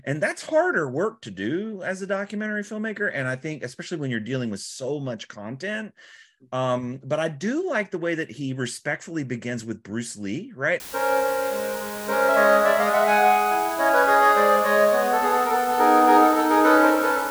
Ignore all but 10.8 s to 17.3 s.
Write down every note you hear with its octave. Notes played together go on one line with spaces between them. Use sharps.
C#4 A#4 C5
C#4
G#3
G#3
C#4 A#4 C5
E5
G#3 C#5 D#5
G#3 D5 E5
D#5 F5
G#3 E5 F#5
F#5 G#5
G#4
E4
C#4 C#5 D#5
B4 C#5
G#4 C#5 D#5
C#5 D#5
G#3 C5 D5
G#3 C#5 D#5
B3 C#5 D#5
A4
B3 G#4
A4
A#4
B3 A4
A4
D#4 G#4 A#4
D#4 G#4 A#4
A4
D#4 A4
G#4 A#4
C#4 A4 B4
A#4 C5
C#4
A4 B4